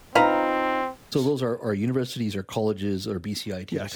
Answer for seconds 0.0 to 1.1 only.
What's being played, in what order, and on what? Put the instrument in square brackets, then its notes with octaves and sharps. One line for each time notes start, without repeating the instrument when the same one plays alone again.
[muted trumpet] C4 [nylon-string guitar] D#4 F4 [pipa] B4 F5 A#5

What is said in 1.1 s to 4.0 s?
So those are, are universities or colleges or BCIT yes.